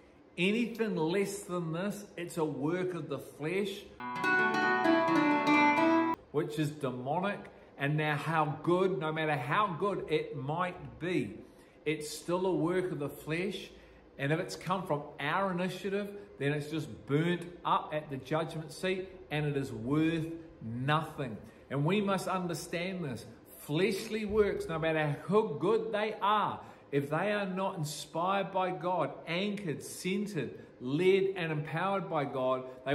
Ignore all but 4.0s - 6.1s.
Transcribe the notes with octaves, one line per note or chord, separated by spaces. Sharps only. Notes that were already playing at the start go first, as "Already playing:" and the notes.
Already playing: B2
F#3
F#4
A3
F#4
B2
B2 E4
F#3
D4
A3
D4
B2
B2 E4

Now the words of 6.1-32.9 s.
which is demonic. And now, how good, no matter how good it might be, it's still a work of the flesh. And if it's come from our initiative, then it's just burnt up at the judgment seat and it is worth nothing. And we must understand this. Fleshly works, no matter how good they are, if they are not inspired by God, anchored, centered, led, and empowered by God, they